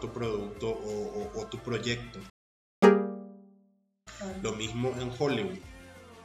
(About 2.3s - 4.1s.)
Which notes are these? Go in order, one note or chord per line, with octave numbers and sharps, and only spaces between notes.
G3 A#3 G4 G#4 A#4